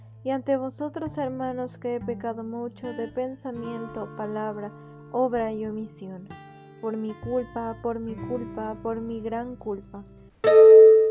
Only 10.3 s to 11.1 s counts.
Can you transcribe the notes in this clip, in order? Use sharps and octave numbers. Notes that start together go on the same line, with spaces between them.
A4 D#5